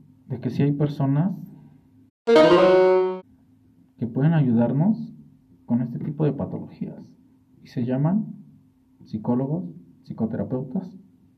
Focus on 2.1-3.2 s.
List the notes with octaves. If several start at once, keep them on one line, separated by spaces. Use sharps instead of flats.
A#3
D#4
E3
F3
F#3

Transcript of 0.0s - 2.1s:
de que si hay personas